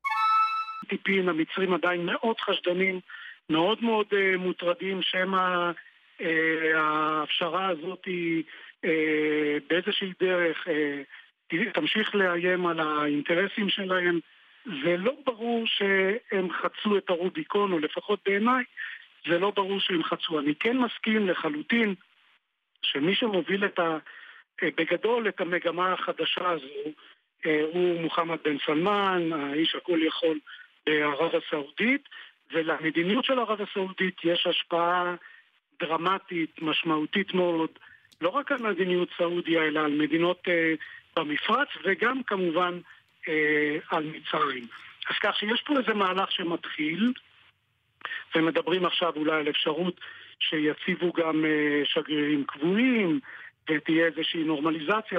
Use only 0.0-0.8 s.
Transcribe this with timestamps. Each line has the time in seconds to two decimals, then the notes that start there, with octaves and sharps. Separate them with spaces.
0.04 C#6
0.10 A5
0.15 E6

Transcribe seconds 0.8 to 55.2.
טיפין, המצרים עדיין מאוד חשדנים מאוד מאוד uh, מוטרדים שמא uh, ההפשרה הזאת היא uh, באיזושהי דרך תמשיך לאיים על האינטרסים שלהם. זה לא ברור שהם חצו את הרוביקון, או לפחות בעיניי, זה לא ברור שהם חצו. אני כן מסכים לחלוטין שמי שמוביל את ה... בגדול את המגמה החדשה הזו הוא מוחמד בן סלמן, האיש הכל יכול בערב הסעודית, ולמדיניות של ערב הסעודית יש השפעה דרמטית, משמעותית מאוד, לא רק על מדיניות סעודיה, אלא על מדינות אה, במפרץ, וגם כמובן אה, על מצרים. אז כך שיש פה איזה מהלך שמתחיל, ומדברים עכשיו אולי על אפשרות שיציבו גם אה, שגרירים קבועים, ותהיה איזושהי נורמליזציה,